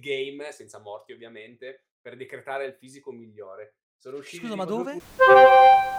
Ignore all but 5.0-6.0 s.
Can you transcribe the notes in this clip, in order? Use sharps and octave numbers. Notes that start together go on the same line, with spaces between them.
C5
G4
G5
C5
G5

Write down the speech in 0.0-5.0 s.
Game, senza morti ovviamente, per decretare il fisico migliore. Sono uscite Scusa, tipo ma dove? due